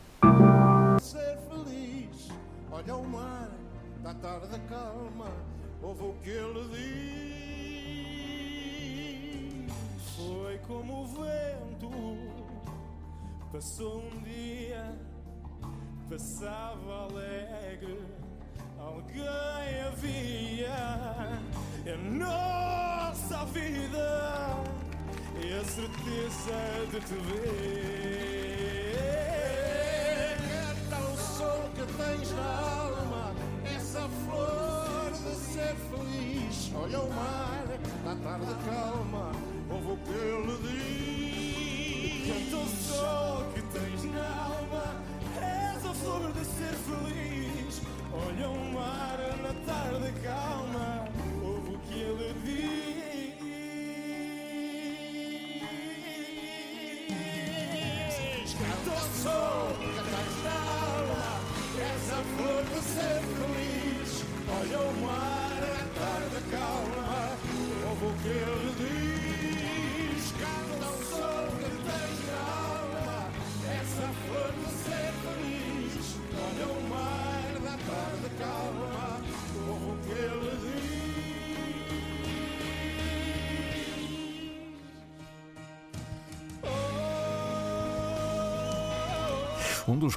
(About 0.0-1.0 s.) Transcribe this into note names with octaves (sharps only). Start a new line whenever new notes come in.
C2 D6
G3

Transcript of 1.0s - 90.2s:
ser feliz. Olha o mar na tarde calma, ouve o que ele diz. Foi como o vento, passou um dia, passava alegre alguém havia em nossa vida e a certeza de te ver. É tão sol que tens na alma, essa flor de ser feliz. Olha o mar, na tarde calma, ouve o que ele diz. É tão sol que tens na alma, essa flor de ser feliz. Olha o mar na tarde calma, ouve o que ele diz. Canto sou, canta alma, essa flor do ser feliz. Olha o mar na tarde calma, ouve o que ele diz. Dos